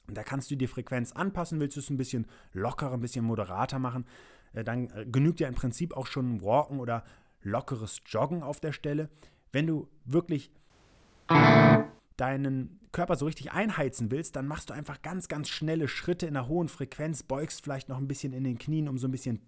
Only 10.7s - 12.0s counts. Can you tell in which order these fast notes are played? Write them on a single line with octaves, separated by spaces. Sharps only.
E3 D3 A#2 A3